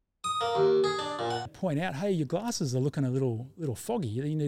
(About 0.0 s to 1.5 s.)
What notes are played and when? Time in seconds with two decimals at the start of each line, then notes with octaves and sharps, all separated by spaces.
0.24 D#6
0.41 A#3
0.55 D#2
0.84 G#4
0.99 D4
1.19 A#2
1.30 F#5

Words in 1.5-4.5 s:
point out, hey, your glasses are looking a little little foggy, you need